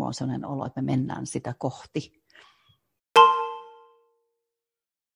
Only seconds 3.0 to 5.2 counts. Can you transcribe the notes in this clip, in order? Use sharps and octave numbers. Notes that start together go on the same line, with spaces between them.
A#4 A5 C6